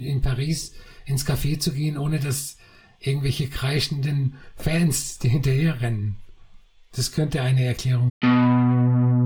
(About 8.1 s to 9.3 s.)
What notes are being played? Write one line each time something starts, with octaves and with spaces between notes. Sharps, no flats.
B2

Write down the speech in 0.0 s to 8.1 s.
in Paris ins Café zu gehen, ohne dass irgendwelche kreischenden Fans dir hinterherrennen. Das könnte eine Erklärung